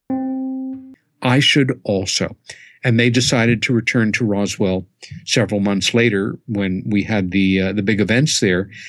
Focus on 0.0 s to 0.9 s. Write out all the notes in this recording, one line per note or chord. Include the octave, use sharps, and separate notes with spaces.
C4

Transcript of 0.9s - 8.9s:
I should also." And they decided to return to Roswell several months later when we had the uh, the big events there,